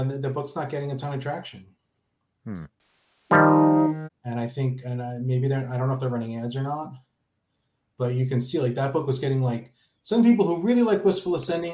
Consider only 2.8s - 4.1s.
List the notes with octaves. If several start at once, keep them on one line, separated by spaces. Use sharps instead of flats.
D#3 F3 G3 D#4